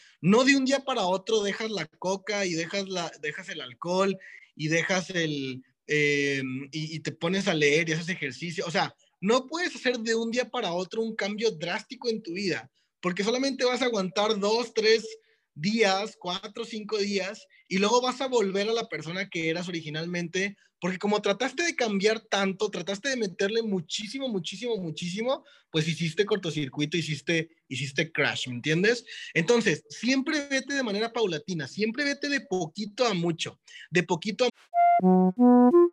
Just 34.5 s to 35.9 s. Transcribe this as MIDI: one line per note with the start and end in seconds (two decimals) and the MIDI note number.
34.74 34.98 77
35.02 35.29 54
35.38 35.72 59
35.72 35.84 65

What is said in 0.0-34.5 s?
No de un día para otro dejas la coca y dejas, la, dejas el alcohol y dejas el, eh, y, te pones a leer y haces ejercicio. O sea, no puedes hacer de un día para otro un cambio drástico en tu vida, porque solamente vas a aguantar dos, tres días, cuatro, cinco días, y luego vas a volver a la persona que eras originalmente, porque como trataste de cambiar tanto, trataste de meterle muchísimo, muchísimo, muchísimo, pues hiciste cortocircuito, hiciste, hiciste crash, ¿me entiendes? Entonces, siempre vete de manera paulatina, siempre vete de poquito a mucho, de poquito a